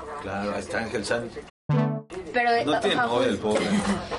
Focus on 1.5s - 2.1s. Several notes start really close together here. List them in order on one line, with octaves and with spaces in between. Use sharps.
D3 B3 A3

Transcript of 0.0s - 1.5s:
Claro, está Ángel San.